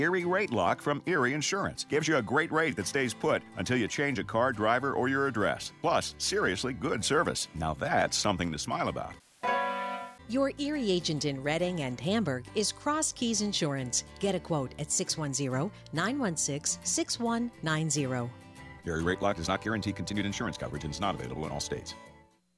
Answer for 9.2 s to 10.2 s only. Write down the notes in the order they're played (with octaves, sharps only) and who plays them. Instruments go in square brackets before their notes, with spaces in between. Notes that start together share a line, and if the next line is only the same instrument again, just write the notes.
[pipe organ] G3 B3 [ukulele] B4 C#5 [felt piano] F5 F#5